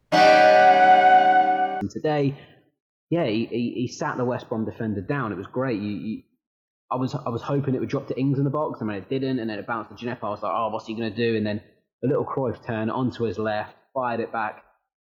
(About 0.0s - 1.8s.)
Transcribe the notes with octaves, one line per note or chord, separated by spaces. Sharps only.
G3 C#4 D#4 F#5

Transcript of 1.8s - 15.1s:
And today, yeah, he, he, he sat the West Brom defender down. It was great. You, you, I was I was hoping it would drop to Ings in the box, and when it didn't, and then it bounced to Djenepo. I was like, oh, what's he going to do? And then a little Cruyff turn onto his left, fired it back